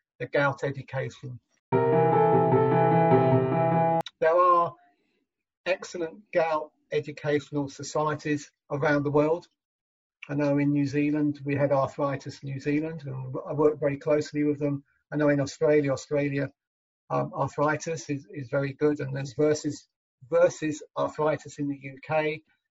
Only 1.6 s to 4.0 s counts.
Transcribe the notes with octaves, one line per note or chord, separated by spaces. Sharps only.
C3 A#4
E3
E3 A4
C3
C3 A4
E3
E3
C3
C3
E3
E3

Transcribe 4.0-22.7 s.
There are excellent gout educational societies around the world. I know in New Zealand we had Arthritis New Zealand, and I work very closely with them. I know in Australia, Australia um, arthritis is, is very good, and there's versus versus arthritis in the UK,